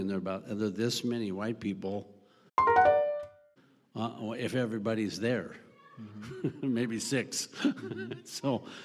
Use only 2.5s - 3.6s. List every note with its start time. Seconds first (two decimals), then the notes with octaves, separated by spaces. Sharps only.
2.58 C6
2.67 A#4
2.76 F#5
2.85 D5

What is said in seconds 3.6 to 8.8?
uh, if everybody's there, maybe 6 so,